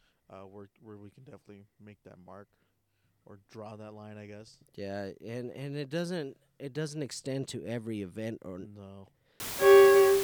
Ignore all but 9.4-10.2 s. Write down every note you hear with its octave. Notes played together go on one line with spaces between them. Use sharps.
G4 C#5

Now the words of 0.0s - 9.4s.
uh where where we can definitely make that mark or draw that line i guess. Yeah and and it doesn't it doesn't extend to every event or no.